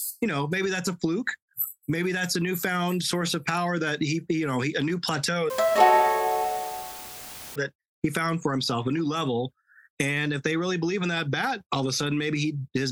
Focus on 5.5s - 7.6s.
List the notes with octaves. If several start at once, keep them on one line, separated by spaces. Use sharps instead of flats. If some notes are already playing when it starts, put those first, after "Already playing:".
Already playing: C5
E5
F#4 A4 C#5 D#5